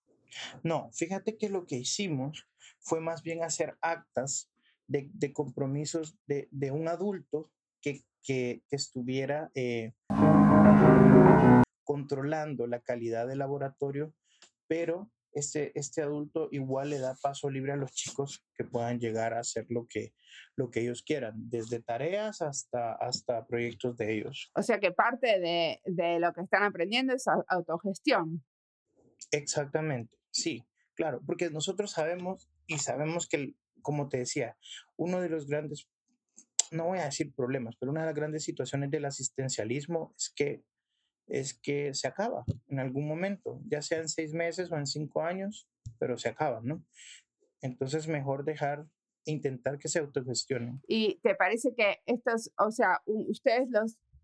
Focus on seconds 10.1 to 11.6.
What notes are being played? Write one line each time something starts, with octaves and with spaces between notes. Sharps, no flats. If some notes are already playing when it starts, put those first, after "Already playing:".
Already playing: G#1
G#2 D#3
G#1
G#2 D#3
C#2
C3 D#3 F#3
C#2
C3 D#3 F#3
B1
B2 F#3 B3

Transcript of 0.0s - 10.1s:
No, fíjate que lo que hicimos fue más bien hacer actas de, compromisos de, un adulto que, que, estuviera eh,